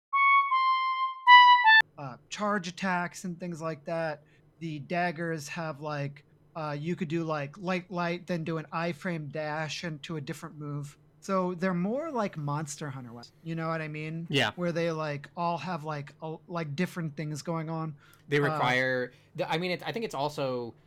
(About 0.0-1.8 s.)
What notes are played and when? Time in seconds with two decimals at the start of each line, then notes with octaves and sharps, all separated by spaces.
0.13 C#6
0.51 C6
1.27 B5
1.64 A5